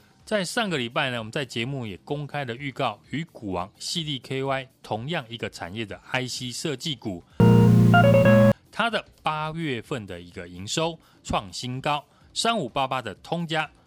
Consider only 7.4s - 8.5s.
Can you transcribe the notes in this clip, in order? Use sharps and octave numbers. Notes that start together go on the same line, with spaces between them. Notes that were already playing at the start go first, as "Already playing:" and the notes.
Already playing: A#2 F3 G#3 A#4
F5
C#5
C#5
A#2 G#3 C#5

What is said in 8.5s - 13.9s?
它的八月份的一个营收创新高，三五八八的通家